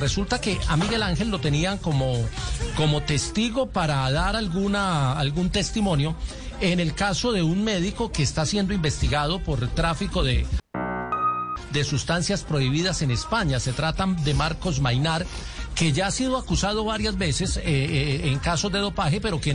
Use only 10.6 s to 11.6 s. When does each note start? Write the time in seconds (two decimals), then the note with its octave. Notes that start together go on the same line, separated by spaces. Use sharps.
10.74 B1
11.12 D#6